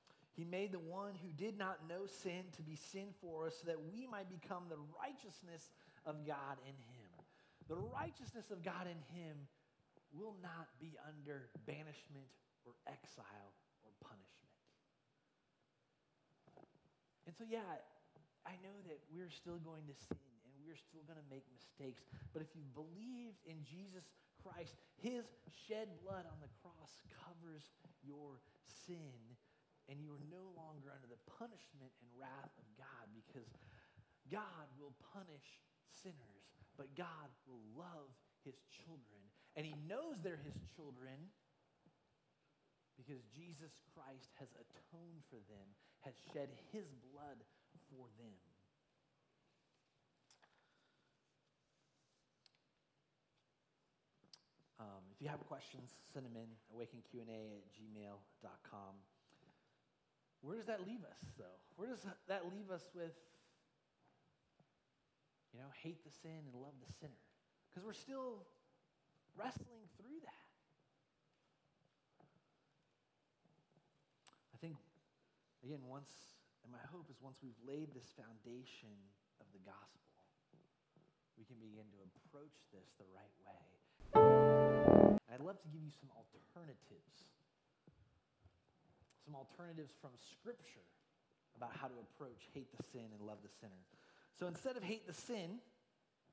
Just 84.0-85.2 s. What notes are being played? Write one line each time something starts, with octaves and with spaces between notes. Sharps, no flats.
C3 A3 D4 G#4 A4 D5
D#1 F2 G#3